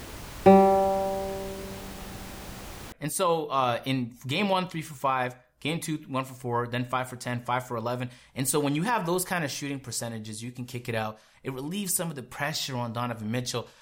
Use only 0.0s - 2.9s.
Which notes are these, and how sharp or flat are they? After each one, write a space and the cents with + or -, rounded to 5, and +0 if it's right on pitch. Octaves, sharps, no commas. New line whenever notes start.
G3 -20